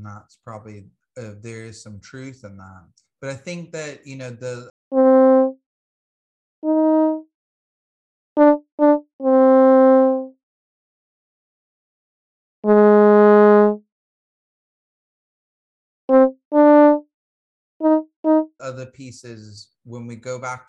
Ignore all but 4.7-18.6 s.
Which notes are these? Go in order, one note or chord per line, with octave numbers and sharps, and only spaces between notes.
C4
D#4
D4
D4
C4
G#3
C4
D4
D#4
D#4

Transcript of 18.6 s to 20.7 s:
other piece is when we go back